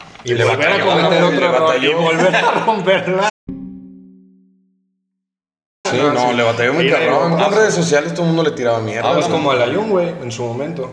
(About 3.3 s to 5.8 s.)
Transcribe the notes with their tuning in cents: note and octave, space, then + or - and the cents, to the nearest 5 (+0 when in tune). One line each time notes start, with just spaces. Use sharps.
F#3 +40 C4 +25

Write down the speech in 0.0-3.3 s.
Y le volver a batalló, cometer ¿no? otro Le error y batalló. volver a romperla.